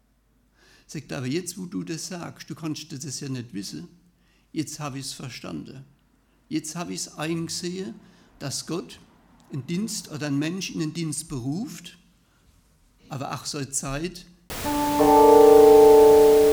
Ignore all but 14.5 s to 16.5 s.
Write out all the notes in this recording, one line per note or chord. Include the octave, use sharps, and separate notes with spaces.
D4
D3 D#3 D4